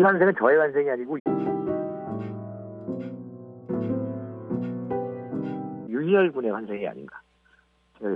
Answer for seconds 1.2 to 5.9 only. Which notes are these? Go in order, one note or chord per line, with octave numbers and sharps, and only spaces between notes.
C3 D#3 G3 E4 G4
E4 G4
D#4 F#4
A2 G3
B2 F#3 C4
A2 F#3 B3
C4
B2 F#3
G4 B4
C3 D#3 G3